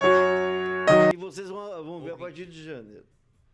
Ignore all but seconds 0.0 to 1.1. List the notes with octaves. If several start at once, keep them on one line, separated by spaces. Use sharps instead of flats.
F#2 F#3 C#5
D#3 F#3 D#5